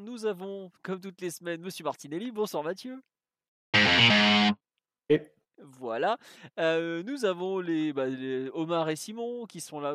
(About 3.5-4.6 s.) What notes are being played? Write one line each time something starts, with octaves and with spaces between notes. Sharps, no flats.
G#2
F2
A#2
G#2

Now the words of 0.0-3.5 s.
Nous avons, comme toutes les semaines, Monsieur Martinelli. Bonsoir Mathieu.